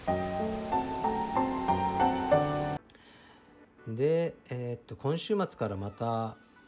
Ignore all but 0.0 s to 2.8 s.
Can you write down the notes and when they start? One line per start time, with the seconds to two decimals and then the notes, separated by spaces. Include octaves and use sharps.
0.07 F#2 D#5 G5
0.40 A3
0.72 C4 F#5 A5
1.04 A3 G5 A#5
1.36 C4 A5 C6
1.68 F#2 G5 A#5
2.00 C4 F#5 A5
2.31 D3 D5 F#5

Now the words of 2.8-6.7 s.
で、えー、っと今週末からまた